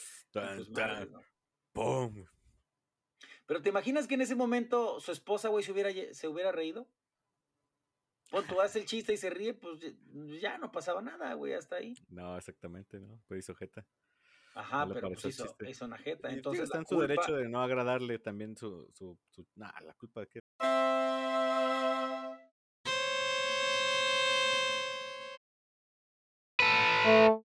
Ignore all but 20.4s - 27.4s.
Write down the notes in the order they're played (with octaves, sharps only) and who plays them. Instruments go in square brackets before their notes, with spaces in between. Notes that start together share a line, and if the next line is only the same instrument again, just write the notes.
[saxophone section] C4 E5
[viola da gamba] C5 C#5
[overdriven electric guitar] A4 B4
[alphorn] A3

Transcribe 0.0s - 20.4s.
Tan, pues. ¡pum! Pero ¿te imaginas que en ese momento su esposa, güey, se hubiera, se hubiera reído? Pon tú haces el chiste y se ríe, pues ya no pasaba nada, güey, hasta ahí. No, exactamente, ¿no? Pero hizo jeta. Ajá, No pero pues hizo, hizo una jeta. Entonces, está en su culpa, derecho de no agradarle también su. su, su nah, la culpa de qué?